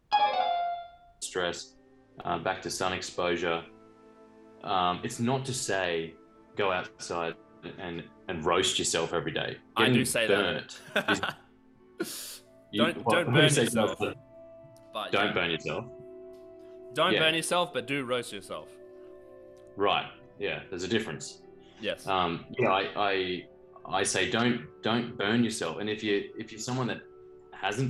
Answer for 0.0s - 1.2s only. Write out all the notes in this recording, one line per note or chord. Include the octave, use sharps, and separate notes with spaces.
G#5
D5
C5
F#5
F5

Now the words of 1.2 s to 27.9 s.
stress uh, back to sun exposure. Um, it's not to say go outside and and roast yourself every day. Getting I do say that. Is, you, don't well, don't burn yourself. But, don't yeah. burn yourself. Don't yeah. burn yourself, but do roast yourself. Right. Yeah. There's a difference. Yes. Um, yeah. I, I I say don't don't burn yourself. And if you if you're someone that hasn't